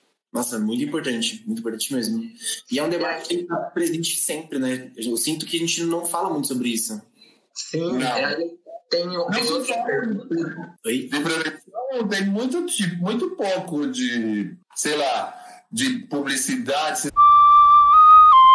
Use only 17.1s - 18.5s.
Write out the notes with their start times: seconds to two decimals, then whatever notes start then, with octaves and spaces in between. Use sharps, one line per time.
17.17 D6
17.93 D#6
18.32 C6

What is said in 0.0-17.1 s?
Nossa, muito importante, muito importante mesmo. E é um debate que está presente sempre, né? Eu sinto que a gente não fala muito sobre isso. Sim. É, tem? De prevenção tem muito tipo, muito pouco de, sei lá, de publicidade.